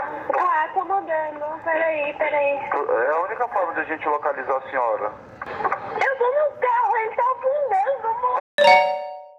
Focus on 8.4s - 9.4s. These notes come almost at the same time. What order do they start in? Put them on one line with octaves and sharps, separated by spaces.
D5 C#5 A#5 F#5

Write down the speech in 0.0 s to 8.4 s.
Ah, tô mandando. Peraí, peraí. É a única forma de a gente localizar a senhora. Eu tô no carro, ele tá afundando, amor.